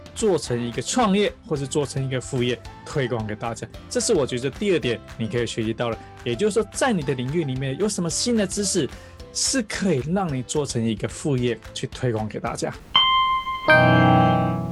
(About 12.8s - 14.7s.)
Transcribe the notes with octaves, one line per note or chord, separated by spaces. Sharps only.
C6
F#2 B2 E3 D#4 G5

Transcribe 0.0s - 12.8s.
做成一个创业，或是做成一个副业，推广给大家。这是我觉得第二点，你可以学习到了。也就是说，在你的领域里面有什么新的知识，是可以让你做成一个副业去推广给大家。